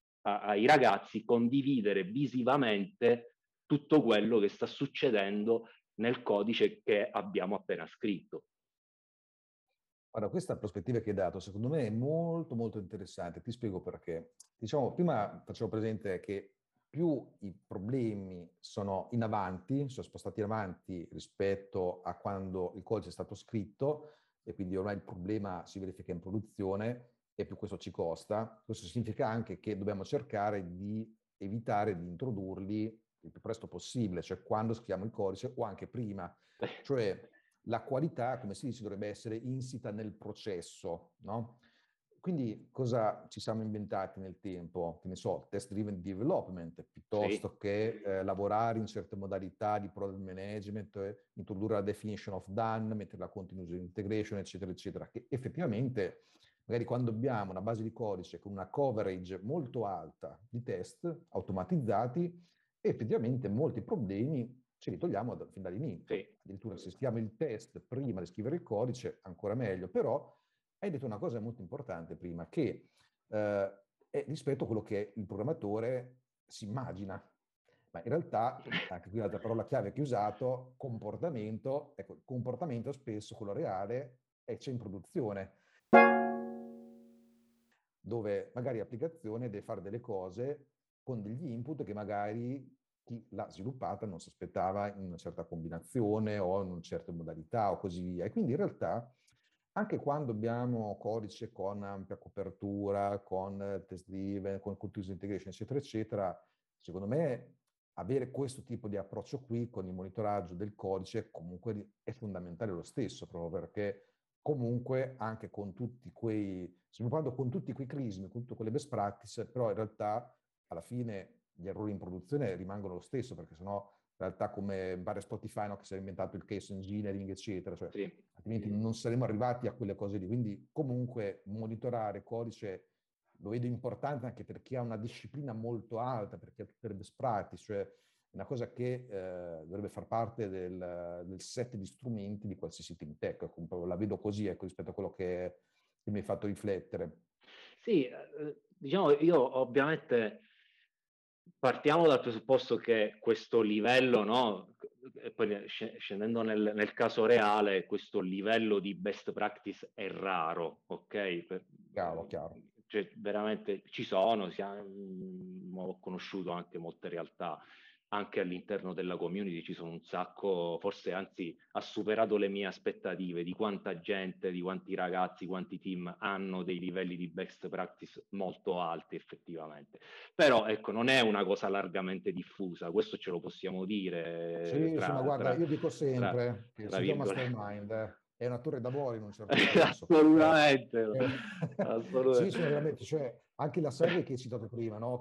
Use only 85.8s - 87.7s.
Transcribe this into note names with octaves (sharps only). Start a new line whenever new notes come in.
A#3 F#4 C#5 F5 G#5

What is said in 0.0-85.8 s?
a, ai ragazzi, condividere visivamente tutto quello che sta succedendo nel codice che abbiamo appena scritto. Allora, questa prospettiva che hai dato, secondo me, è molto, molto interessante. Ti spiego perché. Diciamo, prima facevo presente che più i problemi sono in avanti, sono spostati in avanti rispetto a quando il codice è stato scritto e quindi ormai il problema si verifica in produzione e più questo ci costa. Questo significa anche che dobbiamo cercare di evitare di introdurli il più presto possibile, cioè quando scriviamo il codice o anche prima. Cioè la qualità, come si dice, dovrebbe essere insita nel processo, no? Quindi cosa ci siamo inventati nel tempo? Che ne so, test driven development, piuttosto sì. che eh, lavorare in certe modalità di product management, eh, introdurre la definition of done, mettere la continuous integration, eccetera, eccetera, che effettivamente magari quando abbiamo una base di codice con una coverage molto alta di test automatizzati, effettivamente molti problemi ce li togliamo da, fin dall'inizio. Sì. Addirittura se scriviamo il test prima di scrivere il codice, ancora meglio, però hai detto una cosa molto importante prima, che eh, è rispetto a quello che il programmatore si immagina. Ma in realtà, anche qui l'altra parola chiave che hai usato, comportamento, ecco, il comportamento spesso, quello reale, è c'è in produzione,